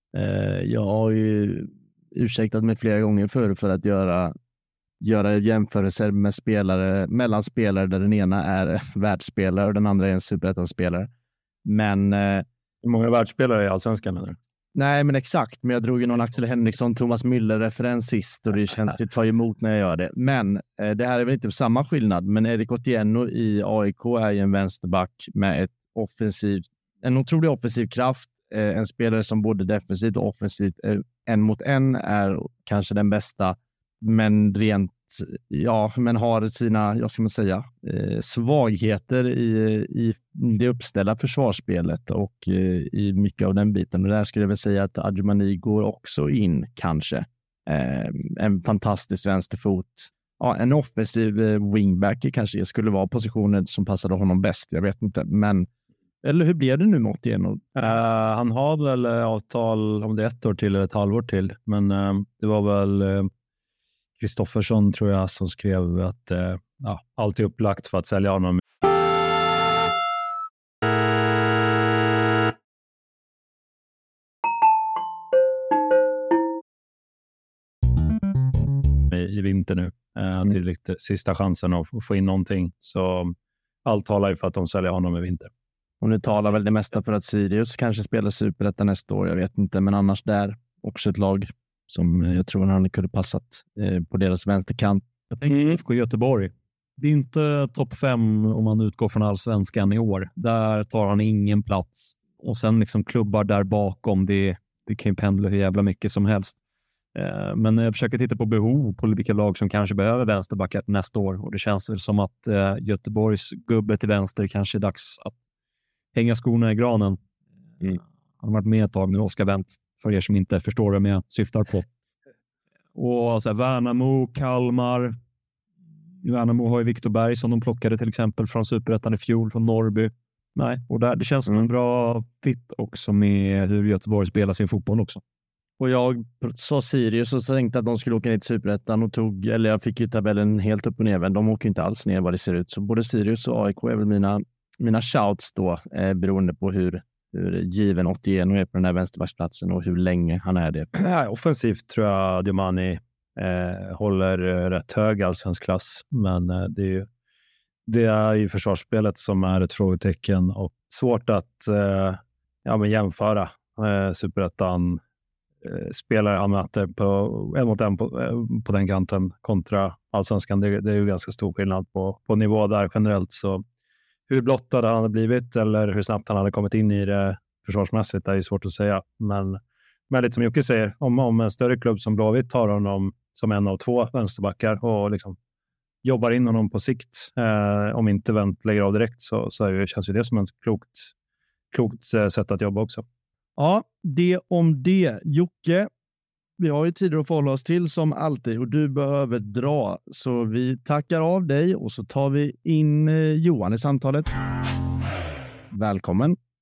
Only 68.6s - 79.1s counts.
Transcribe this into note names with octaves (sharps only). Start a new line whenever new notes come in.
E2 G4 A4 F5 E6
A2 E4 G#4 A#4 F#5 F6
A#5
A5
C6
C5
D#4
C5
E4
B1
D#2
A3
G3
C3
D1
C#3
C#2